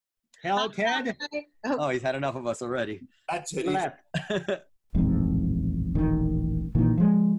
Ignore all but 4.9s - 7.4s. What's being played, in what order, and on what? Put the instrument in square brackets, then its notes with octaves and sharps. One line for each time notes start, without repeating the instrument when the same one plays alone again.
[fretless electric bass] D#1 A1 F2 G#2
D#1 A1 D#3
A#1 A#2 D#3 E3
F3 G#3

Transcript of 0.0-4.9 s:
Hello, Ted. Oh, he's had enough of us already. That's it.